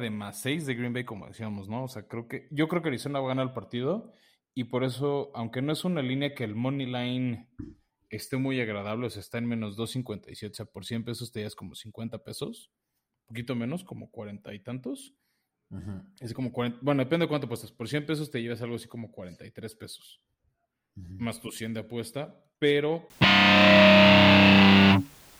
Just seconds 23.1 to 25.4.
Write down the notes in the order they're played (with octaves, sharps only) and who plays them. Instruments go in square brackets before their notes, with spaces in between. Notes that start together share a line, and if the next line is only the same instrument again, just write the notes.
[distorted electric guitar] G2 D#5